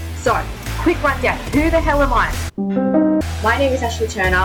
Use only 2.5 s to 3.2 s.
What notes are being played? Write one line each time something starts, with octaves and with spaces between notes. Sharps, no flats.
G3
C4
D#4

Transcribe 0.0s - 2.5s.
So, quick rundown who the hell am I?